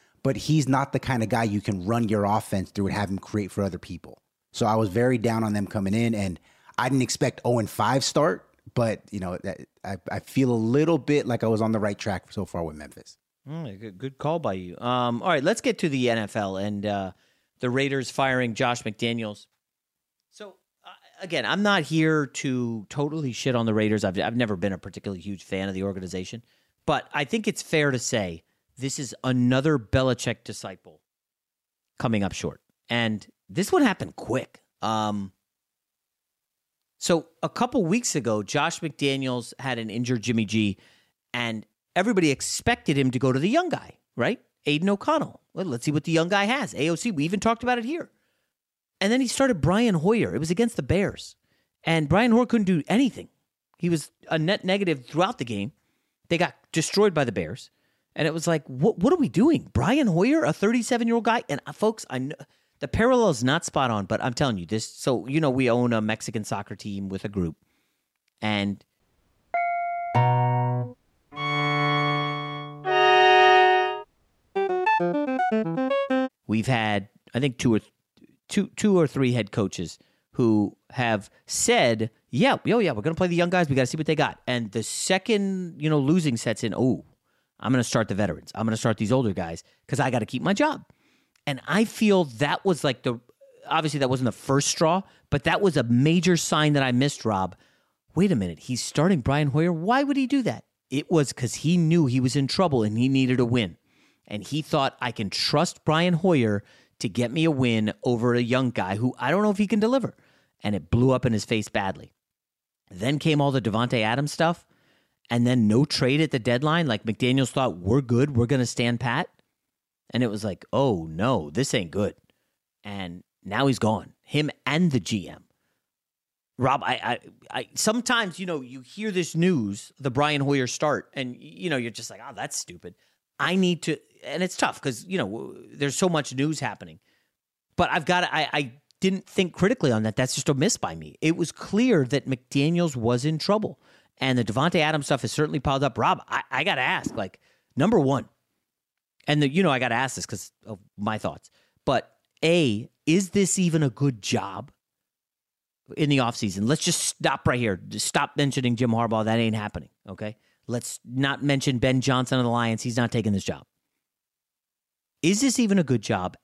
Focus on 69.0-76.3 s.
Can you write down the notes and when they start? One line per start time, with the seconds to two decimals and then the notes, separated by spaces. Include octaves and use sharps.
69.54 F5 C#7
70.15 B2 F#5 A#5
71.35 D3 C#6
72.87 F#4 G#4 D#5 A#5
74.56 G4
74.69 F#4
74.86 A5
75.00 F3
75.13 D4
75.27 C4
75.39 F#5
75.51 A3
75.64 E3
75.77 C4
75.90 C#5
76.10 C4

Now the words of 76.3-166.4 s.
we've had, I think, two or two, two or three head coaches who have said, "Yeah, oh yeah, we're going to play the young guys. We got to see what they got." And the second, you know, losing sets in, oh, I'm going to start the veterans. I'm going to start these older guys because I got to keep my job. And I feel that was like the obviously that wasn't the first straw, but that was a major sign that I missed. Rob, wait a minute, he's starting Brian Hoyer. Why would he do that? It was because he knew he was in trouble and he needed a win. And he thought, I can trust Brian Hoyer to get me a win over a young guy who I don't know if he can deliver. And it blew up in his face badly. Then came all the Davante Adams stuff, and then no trade at the deadline. Like McDaniels thought, we're good, we're going to stand pat. And it was like, oh no, this ain't good. And now he's gone, him and the GM. Rob, I, I, I, sometimes you know you hear this news, the Brian Hoyer start, and you know you're just like, oh, that's stupid. I need to, and it's tough because you know there's so much news happening. But I've got, I, I didn't think critically on that. That's just a miss by me. It was clear that McDaniel's was in trouble, and the Davante Adams stuff has certainly piled up. Rob, I, I got to ask, like number one, and the, you know I got to ask this because of my thoughts. But a, is this even a good job in the offseason? Let's just stop right here. Just stop mentioning Jim Harbaugh. That ain't happening. Okay. Let's not mention Ben Johnson of the Lions. He's not taking this job. Is this even a good job?